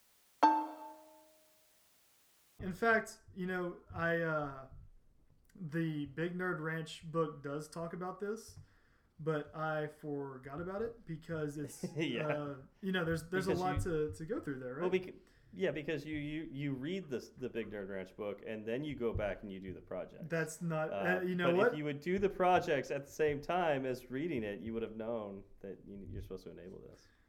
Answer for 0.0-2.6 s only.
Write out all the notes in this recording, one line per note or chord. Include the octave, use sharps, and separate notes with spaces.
D#4 A5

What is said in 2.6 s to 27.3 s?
Um, In fact, you know, I uh, the Big Nerd Ranch book does talk about this, but I forgot about it because it's Yeah. uh, you know there's there's Because a lot to, to go through there, right? Well, yeah, because you, you you read this the Big Nerd Ranch book and then you go back and you do the project. That's not. Uh, Uh, you know but what? if you would do the projects at the same time as reading it, you would have known that you, you're supposed to enable this.